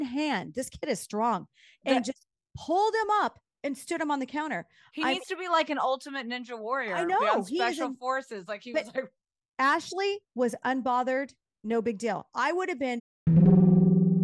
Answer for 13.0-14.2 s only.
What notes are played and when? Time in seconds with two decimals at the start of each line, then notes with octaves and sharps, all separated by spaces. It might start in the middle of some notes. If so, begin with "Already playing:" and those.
13.27 E3
13.36 F#3
13.46 G4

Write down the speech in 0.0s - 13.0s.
hand? This kid is strong and just pulled him up and stood him on the counter. he I- needs to be like an ultimate ninja warrior. I know, special forces. Like he was like, Ashley was unbothered, no big deal. I would have been